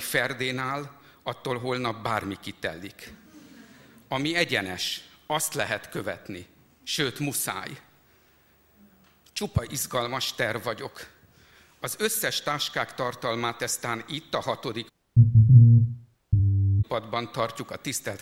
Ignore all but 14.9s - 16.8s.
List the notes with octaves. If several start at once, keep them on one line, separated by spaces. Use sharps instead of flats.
A#2
A2
C3
A#2
G2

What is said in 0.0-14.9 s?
ferdén áll, attól holnap bármi kitellik. Ami egyenes, azt lehet követni, sőt muszáj. Csupa izgalmas terv vagyok. Az összes táskák tartalmát eztán itt a hatodik